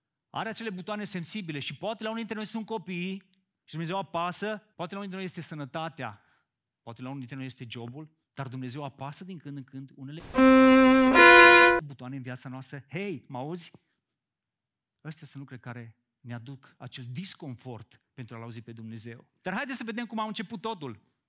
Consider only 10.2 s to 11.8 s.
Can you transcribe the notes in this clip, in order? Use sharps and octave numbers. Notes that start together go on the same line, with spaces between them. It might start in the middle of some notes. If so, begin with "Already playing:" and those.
C4
F4 B4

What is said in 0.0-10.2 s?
Are acele butoane sensibile și poate la unii dintre noi sunt copii și Dumnezeu apasă, poate la unii dintre noi este sănătatea, poate la unii dintre noi este jobul, dar Dumnezeu apasă din când în când unele